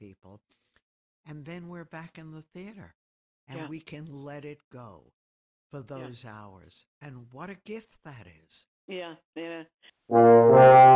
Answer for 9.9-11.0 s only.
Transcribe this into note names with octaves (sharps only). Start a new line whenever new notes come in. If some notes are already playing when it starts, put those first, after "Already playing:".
A#2
C3